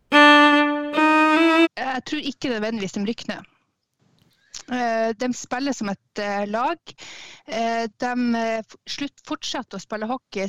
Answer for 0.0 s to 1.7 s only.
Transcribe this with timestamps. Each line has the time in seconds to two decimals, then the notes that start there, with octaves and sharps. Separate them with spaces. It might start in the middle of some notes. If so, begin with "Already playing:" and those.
0.12 D4
0.95 D#4
1.36 E4